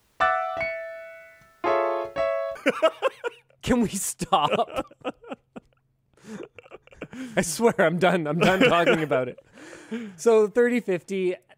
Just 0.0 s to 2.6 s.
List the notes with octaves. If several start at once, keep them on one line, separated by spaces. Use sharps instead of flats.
E5 F#5 D6 E6 F#6 A6
E5 C#7
F4 G#4 A4 C#5 E5
C#5 E5